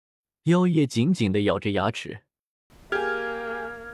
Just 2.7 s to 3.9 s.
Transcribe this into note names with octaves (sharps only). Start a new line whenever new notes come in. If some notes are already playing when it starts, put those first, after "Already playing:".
A#3 G4 G#4 F6 G#6